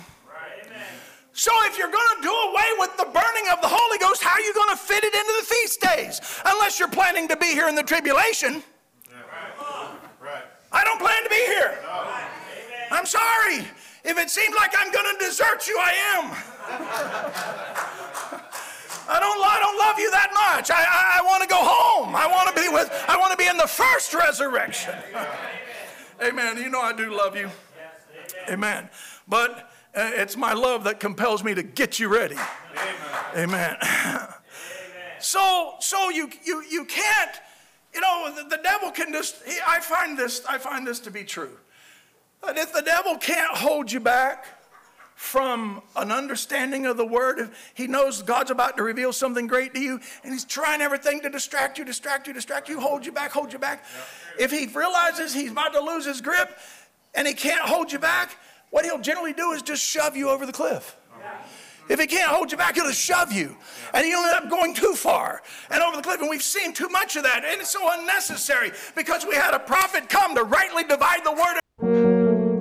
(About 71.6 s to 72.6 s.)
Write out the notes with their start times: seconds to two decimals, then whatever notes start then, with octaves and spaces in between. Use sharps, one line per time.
71.82 F#3 A#3
72.04 F#3
72.26 A3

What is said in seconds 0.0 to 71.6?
Right. So if you're going to do away with the burning of the Holy Ghost, how are you going to fit it into the feast days? Unless you're planning to be here in the tribulation. Yeah. Right. Right. I don't plan to be here. No. I'm sorry. If it seems like I'm going to desert you, I am. I don't, I don't love you that much. I, I, I want to go home. I want to be with, I want to be in the first resurrection. Amen. You know I do love you. Amen. But uh, it's my love that compels me to get you ready. Amen. So, so you, you, you can't you know, the, the devil can just, he, I find this, I find this to be true. That if the devil can't hold you back from an understanding of the word, he knows God's about to reveal something great to you, and he's trying everything to distract you, distract you, distract you, hold you back, hold you back. If he realizes he's about to lose his grip and he can't hold you back, what he'll generally do is just shove you over the cliff. If he can't hold you back, he'll shove you. And you end up going too far and over the cliff. And we've seen too much of that. And it's so unnecessary because we had a prophet come to rightly divide the word